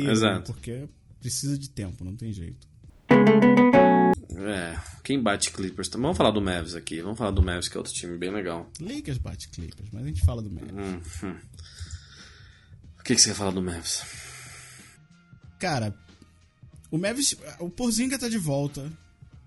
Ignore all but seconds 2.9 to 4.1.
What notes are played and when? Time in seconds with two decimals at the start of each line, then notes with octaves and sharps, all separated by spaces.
3.11 C#3 G#3 B3
3.27 A3
3.42 B3
3.57 B3
3.73 B2 F#3 A3 C#4